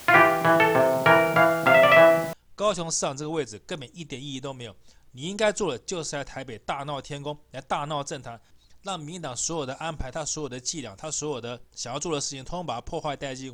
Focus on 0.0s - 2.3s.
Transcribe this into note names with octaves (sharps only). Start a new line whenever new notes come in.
F4
E3 G4
E3
A4
C3
E3 A#4
E3 F5
C3 F5
E5
D5
E5
E3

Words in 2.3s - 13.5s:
高雄市长这个位置根本一点意义都没有。你应该做的就是在台北大闹天宫，来大闹政坛，让民党所有的安排，他所有的伎俩，他所有的想要做的事情，通通把它破坏殆尽。